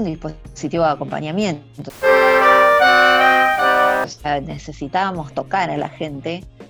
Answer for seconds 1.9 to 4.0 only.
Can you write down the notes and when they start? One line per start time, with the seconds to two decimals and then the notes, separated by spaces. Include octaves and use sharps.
2.03 G3 C4 G4 A4 C5
2.42 A#4 D5
2.80 C4 F#4 D5 F#5
3.18 D#5 G5
3.57 G3 C4 D#4 D5 F#5